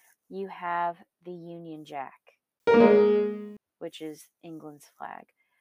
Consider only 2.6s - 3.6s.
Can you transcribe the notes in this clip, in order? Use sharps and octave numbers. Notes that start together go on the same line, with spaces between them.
A#4
A#3
G#3